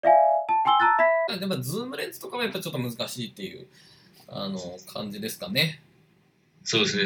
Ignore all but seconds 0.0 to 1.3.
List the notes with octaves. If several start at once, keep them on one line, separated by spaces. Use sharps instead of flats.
D5 E5 F5 G#5
A5
G5 G#5 C6 E6 G7
A5 A#5 E6 F#6 A6
E5 B5 G#6 B6